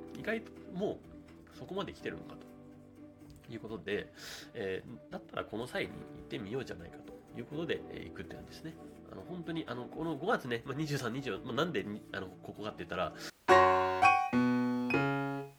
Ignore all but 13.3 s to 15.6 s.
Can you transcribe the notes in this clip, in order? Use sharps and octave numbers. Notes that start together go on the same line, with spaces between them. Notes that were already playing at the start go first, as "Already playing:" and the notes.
F#2 F#4 C#5 C6 A#6
F#5 G5 C#6 D#7
B2
C#3 D#7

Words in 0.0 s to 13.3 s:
意外ともうそこまで来てるのかと。いうことで、えー、だったらこの際に行ってみようじゃないかということで、えー、行くって感じですね。あの、本当に、あの、この5月ね、まあ、23、24、まあ、なんで、あの、ここかって言ったら、ま